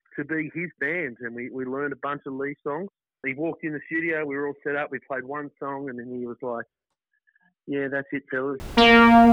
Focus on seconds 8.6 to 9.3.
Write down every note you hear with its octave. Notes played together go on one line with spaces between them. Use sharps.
A#3